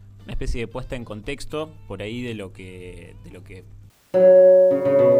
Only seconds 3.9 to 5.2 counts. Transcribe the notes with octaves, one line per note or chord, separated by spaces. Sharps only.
F#3
C#3
C#3
B2